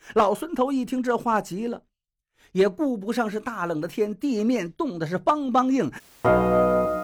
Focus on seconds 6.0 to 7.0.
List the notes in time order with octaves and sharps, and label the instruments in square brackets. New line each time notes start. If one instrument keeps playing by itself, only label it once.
[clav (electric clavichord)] B1 B2 [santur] D#5 F5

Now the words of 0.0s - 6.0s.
老孙头一听这话，急了。也顾不上是大冷的天，地面冻的是梆梆硬。